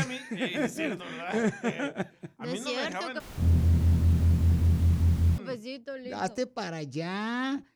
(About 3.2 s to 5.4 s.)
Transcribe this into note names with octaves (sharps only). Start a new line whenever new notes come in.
F1 E2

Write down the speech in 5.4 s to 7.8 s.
cafecito lindo. Hazte para allá.